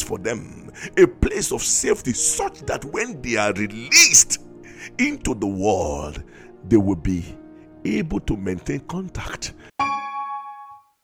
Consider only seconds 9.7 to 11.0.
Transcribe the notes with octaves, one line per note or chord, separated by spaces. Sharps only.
G#5 C#6 D7